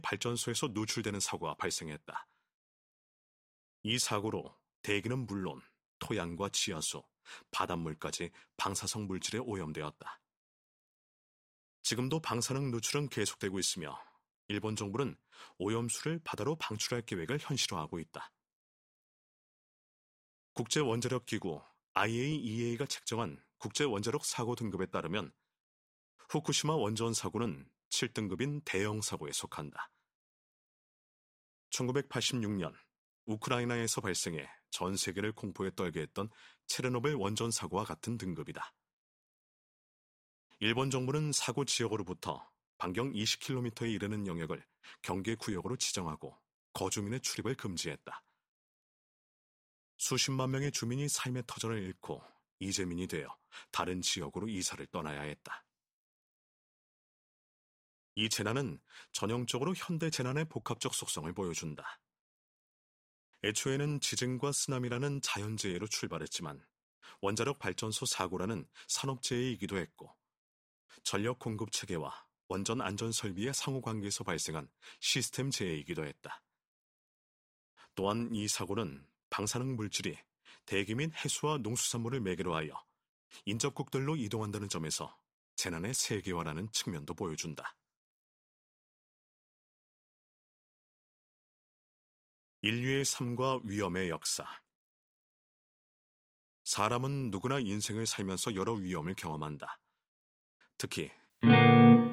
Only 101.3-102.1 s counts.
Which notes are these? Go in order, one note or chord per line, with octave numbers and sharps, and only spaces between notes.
A#2 D3 A#3 B3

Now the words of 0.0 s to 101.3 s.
발전소에서 누출되는 사고가 발생했다. 이 사고로 대기는 물론 토양과 지하수, 바닷물까지 방사성 물질에 오염되었다. 지금도 방사능 누출은 계속되고 있으며 일본 정부는 오염수를 바다로 방출할 계획을 현실화하고 있다. 국제원자력기구 IAEA가 책정한 국제원자력 사고 등급에 따르면 후쿠시마 원전 사고는 7등급인 대형 사고에 속한다. 1986년 우크라이나에서 발생해 전 세계를 공포에 떨게 했던 체르노빌 원전 사고와 같은 등급이다. 일본 정부는 사고 지역으로부터 반경 20km에 이르는 영역을 경계 구역으로 지정하고 거주민의 출입을 금지했다. 수십만 명의 주민이 삶의 터전을 잃고 이재민이 되어 다른 지역으로 이사를 떠나야 했다. 이 재난은 전형적으로 현대 재난의 복합적 속성을 보여준다. 애초에는 지진과 쓰나미라는 자연재해로 출발했지만 원자력 발전소 사고라는 산업재해이기도 했고 전력 공급 체계와 원전 안전 설비의 상호 관계에서 발생한 시스템 재해이기도 했다. 또한 이 사고는 방사능 물질이 대기 및 해수와 농수산물을 매개로 하여 인접국들로 이동한다는 점에서 재난의 세계화라는 측면도 보여준다. 인류의 삶과 위험의 역사 사람은 누구나 인생을 살면서 여러 위험을 경험한다. 특히